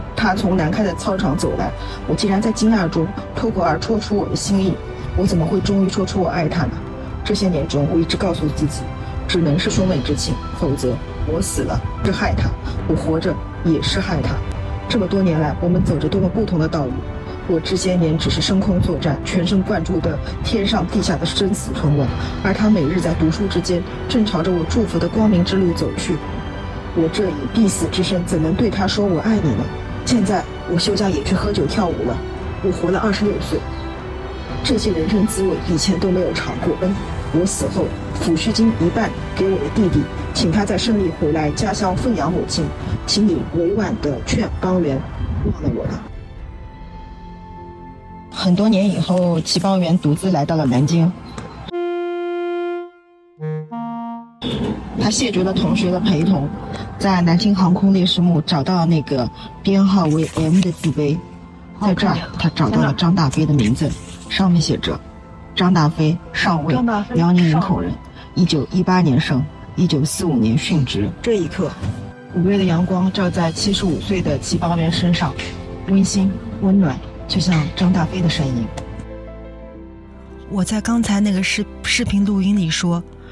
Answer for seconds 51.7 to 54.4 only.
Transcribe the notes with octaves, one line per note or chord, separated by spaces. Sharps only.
F4
D#3
A#3